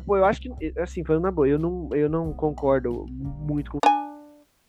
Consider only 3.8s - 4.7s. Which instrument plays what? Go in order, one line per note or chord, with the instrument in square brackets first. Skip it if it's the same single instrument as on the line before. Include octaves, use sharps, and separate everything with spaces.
[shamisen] D4 G#5